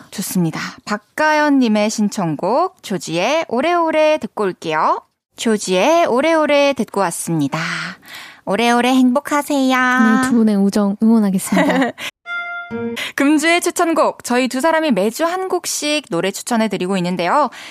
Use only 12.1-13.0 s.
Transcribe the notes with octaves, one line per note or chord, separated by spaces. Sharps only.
F5
A#3